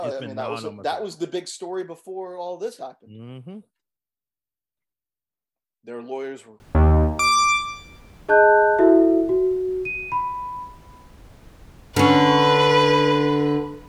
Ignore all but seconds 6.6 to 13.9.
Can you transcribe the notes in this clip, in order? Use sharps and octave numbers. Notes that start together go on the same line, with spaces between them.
D#2
D6
G#4 D#5 A5 F#6 G6
E4 F#4 A4 E5
F#4
D#7
B5
D3 C#4 B4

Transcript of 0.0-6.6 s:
I mean that was a, that was the big story before all this happened. Mm-hmm. Their lawyers were